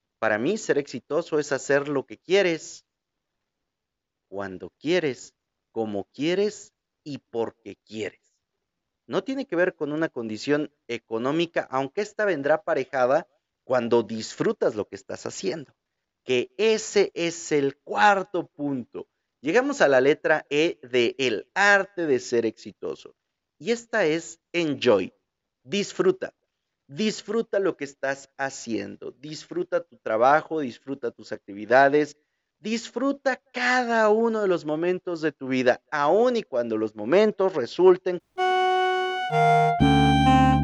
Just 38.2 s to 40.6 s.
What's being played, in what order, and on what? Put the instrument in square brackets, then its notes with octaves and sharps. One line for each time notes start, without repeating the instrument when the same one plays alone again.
[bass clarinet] F#4 [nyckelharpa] F#5
[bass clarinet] D#3 [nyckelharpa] F5
[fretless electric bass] D2 C#4 [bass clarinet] D3 [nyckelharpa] G5
[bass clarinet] C4